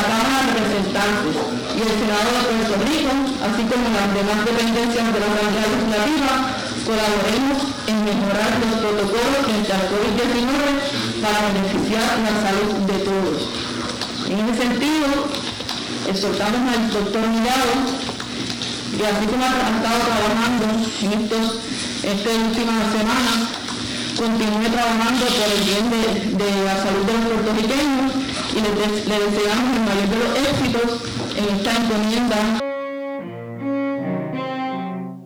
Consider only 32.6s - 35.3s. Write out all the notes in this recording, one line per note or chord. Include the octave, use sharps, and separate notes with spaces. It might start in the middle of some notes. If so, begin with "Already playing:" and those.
Already playing: C#4
A#2 F3
C#4
C3 D#3 F#3
C4
C3 F#3